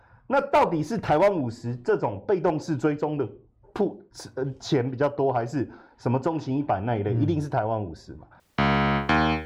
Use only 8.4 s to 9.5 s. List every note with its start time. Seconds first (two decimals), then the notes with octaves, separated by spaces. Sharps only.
8.58 C#2
9.09 D#2